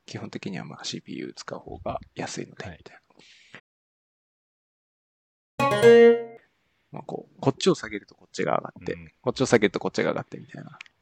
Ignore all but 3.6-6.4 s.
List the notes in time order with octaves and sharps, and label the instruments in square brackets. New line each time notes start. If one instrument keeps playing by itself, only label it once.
[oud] C#4
G#3
A#3